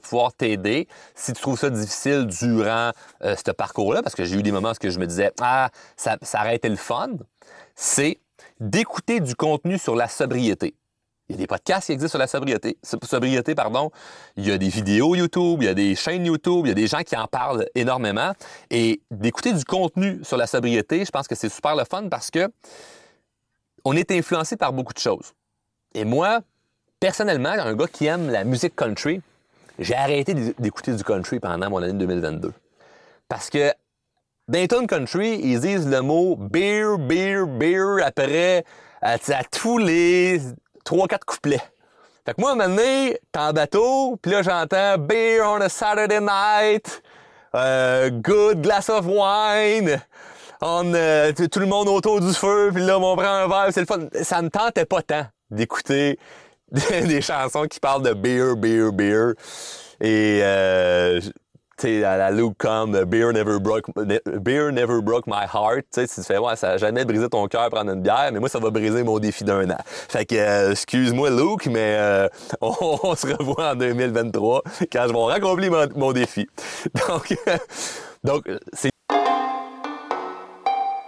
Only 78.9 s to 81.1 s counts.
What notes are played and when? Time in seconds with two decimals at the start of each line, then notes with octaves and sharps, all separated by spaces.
79.10 D4 G#4 F5
79.25 C4
79.84 D4
80.11 F#3
80.66 G5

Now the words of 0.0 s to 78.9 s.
pouvoir t'aider si tu trouves ça difficile durant euh, ce parcours-là, parce que j'ai eu des moments où je me disais ah ça, ça aurait été le fun, c'est d'écouter du contenu sur la sobriété. Il y a des podcasts qui existent sur la sobriété, sobriété pardon. Il y a des vidéos YouTube, il y a des chaînes YouTube, il y a des gens qui en parlent énormément. Et d'écouter du contenu sur la sobriété, je pense que c'est super le fun parce que on est influencé par beaucoup de choses. Et moi, personnellement, un gars qui aime la musique country, j'ai arrêté d'écouter du country pendant mon année 2022. Parce que dans country, ils disent le mot beer, beer, beer après à, à tous les 3-4 couplets. Fait que moi, à un moment donné, t'es en bateau, puis là, j'entends beer on a Saturday night, euh, good glass of wine, on, euh, tout tout le monde autour du feu, puis là, on prend un verre, c'est le fun. Ça me tentait pas tant d'écouter des chansons qui parlent de beer, beer, beer. Et, euh, tu à la Luke comme Beer never broke, beer never broke my heart. Tu sais, tu fais, ouais, ça a jamais brisé ton cœur prendre une bière, mais moi, ça va briser mon défi d'un an. Fait que, euh, excuse-moi, Luke, mais euh, on, se revoit en 2023 quand je vais raccomplir mon, mon défi. Donc, donc, c'est